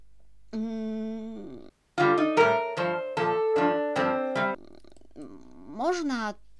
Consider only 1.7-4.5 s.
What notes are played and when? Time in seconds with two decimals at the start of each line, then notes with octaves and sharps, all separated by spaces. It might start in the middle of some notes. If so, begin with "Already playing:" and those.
1.98 G2 D3 G3 F4
2.18 D#4
2.37 A2 G3 A#4
2.77 G2 F3 C5
3.17 A#2 F3 A4
3.56 G2 F3 D4
3.96 G2 F3 C4
4.35 C3 G3